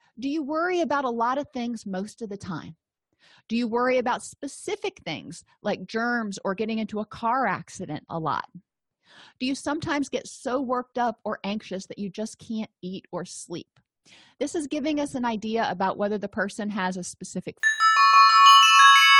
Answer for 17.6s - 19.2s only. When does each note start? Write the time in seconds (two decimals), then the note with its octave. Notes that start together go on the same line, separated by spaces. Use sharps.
17.63 A6
17.80 E6
17.96 C#6
18.13 C#6
18.29 E6
18.46 F#7
18.63 E7
18.79 G#6
18.96 C#7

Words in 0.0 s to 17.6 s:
do you worry about a lot of things most of the time? Do you worry about specific things like germs or getting into a car accident a lot? Do you sometimes get so worked up or anxious that you just can't eat or sleep? This is giving us an idea about whether the person has a specific